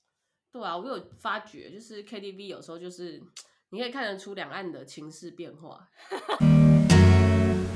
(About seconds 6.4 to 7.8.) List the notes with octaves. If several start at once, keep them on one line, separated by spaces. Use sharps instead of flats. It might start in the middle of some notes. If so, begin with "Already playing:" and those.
Already playing: D#2 D#3 G3
F#2 F#3 A3